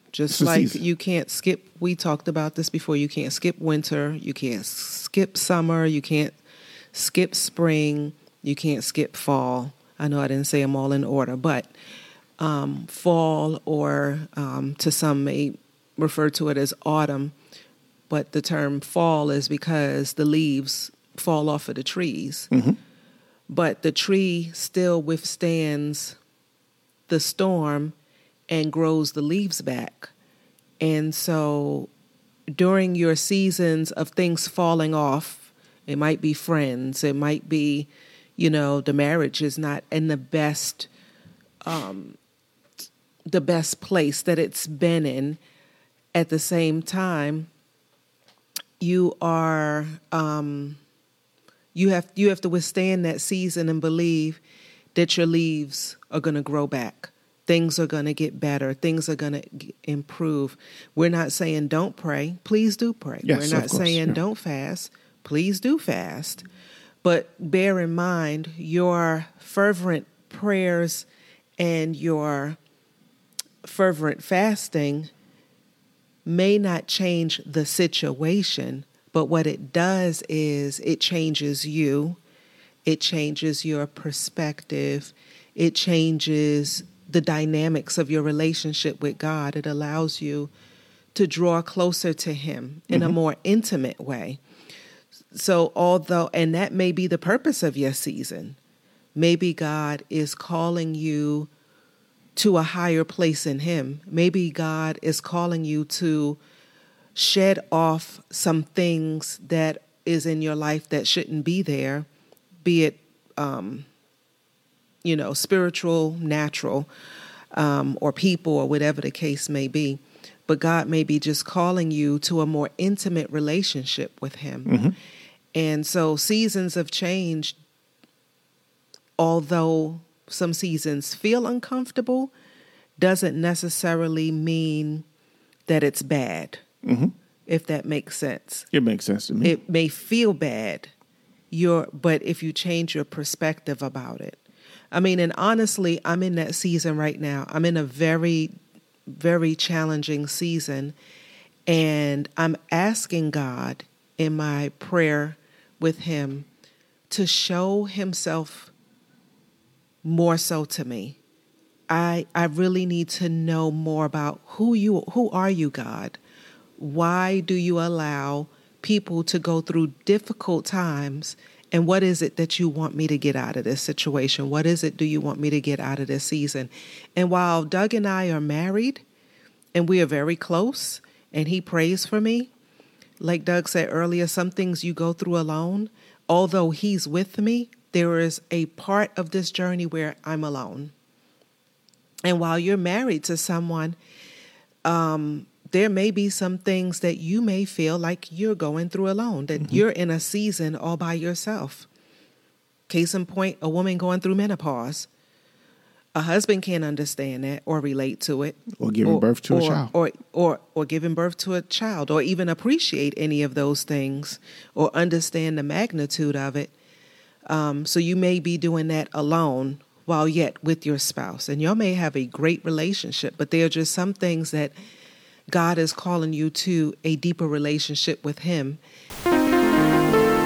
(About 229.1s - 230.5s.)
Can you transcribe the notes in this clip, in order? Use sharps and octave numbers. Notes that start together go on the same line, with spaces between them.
F4
C4 D#4
C4
F4
A3
D#3 D#4
C4 F4
A3 A4
D#3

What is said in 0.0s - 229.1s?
Just like season. you can't skip, we talked about this before. You can't skip winter, you can't skip summer, you can't skip spring, you can't skip fall. I know I didn't say them all in order, but um, fall, or um, to some may refer to it as autumn. But the term fall is because the leaves fall off of the trees. Mm-hmm. But the tree still withstands the storm and grows the leaves back. And so during your seasons of things falling off, it might be friends, it might be, you know, the marriage is not in the best um, the best place that it's been in. At the same time, you are um, you have you have to withstand that season and believe that your leaves are going to grow back. things are going to get better. Things are going to improve. We're not saying don't pray. Please do pray. Yes, We're not course, saying yeah. don't fast. Please do fast. But bear in mind your fervent prayers and your fervent fasting may not change the situation, but what it does is it changes you, it changes your perspective, it changes the dynamics of your relationship with God. It allows you to draw closer to Him in a mm-hmm. more intimate way. So, although, and that may be the purpose of your season, maybe God is calling you to a higher place in Him. Maybe God is calling you to shed off some things that is in your life that shouldn't be there, be it, um, you know, spiritual, natural, um, or people, or whatever the case may be. But God may be just calling you to a more intimate relationship with Him. And so, seasons of change, although some seasons feel uncomfortable, doesn't necessarily mean that it's bad, mm-hmm. if that makes sense. It makes sense to me. It may feel bad, your but if you change your perspective about it. I mean, and honestly, I'm in that season right now. I'm in a very, very challenging season. And I'm asking God in my prayer with Him to show Himself more so to me. I I really need to know more about who you who are you God? Why do you allow people to go through difficult times and what is it that you want me to get out of this situation? What is it do you want me to get out of this season? And while Doug and I are married and we are very close and he prays for me, like Doug said earlier, some things you go through alone. Although he's with me, there is a part of this journey where I'm alone. And while you're married to someone, um, there may be some things that you may feel like you're going through alone, that you're in a season all by yourself. Case in point, a woman going through menopause. A husband can't understand that or relate to it. Or giving birth to a child. Or, or, or giving birth to a child, or even appreciate any of those things or understand the magnitude of it. Um, so you may be doing that alone while yet with your spouse. And y'all may have a great relationship, but there are just some things that God is calling you to a deeper relationship with Him.